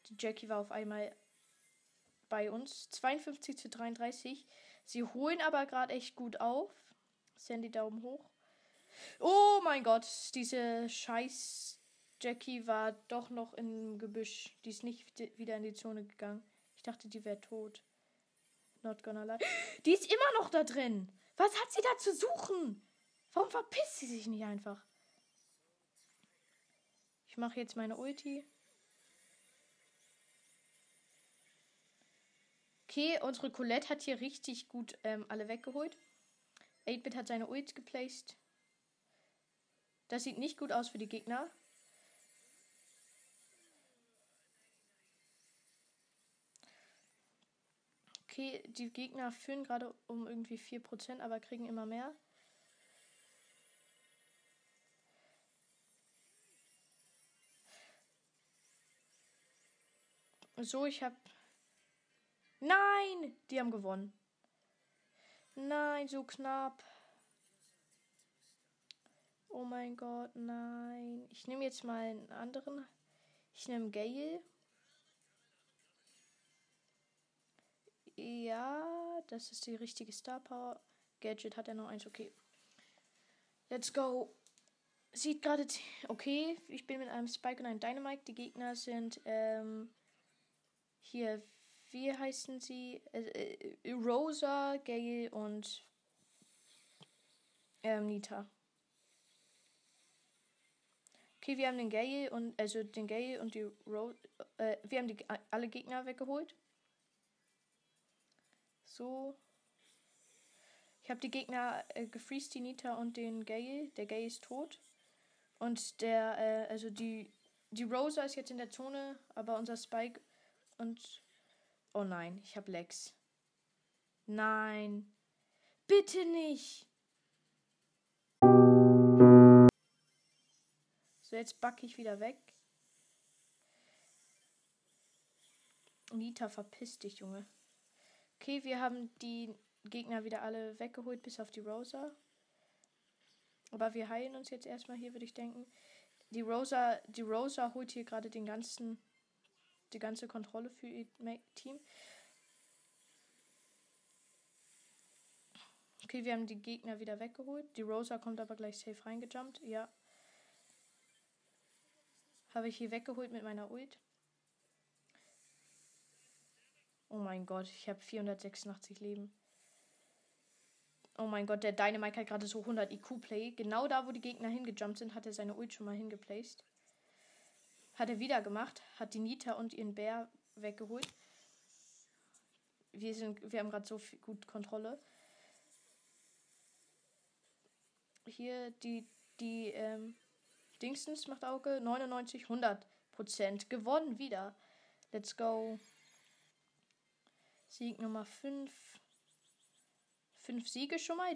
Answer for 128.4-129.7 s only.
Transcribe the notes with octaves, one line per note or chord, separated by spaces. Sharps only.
B2 G4
B2